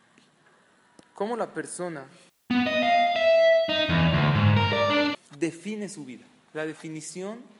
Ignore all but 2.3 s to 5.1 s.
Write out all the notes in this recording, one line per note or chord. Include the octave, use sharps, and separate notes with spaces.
B3
D#5
F5
E5
D#4
E2
D2
G#2
A#4
D5
D4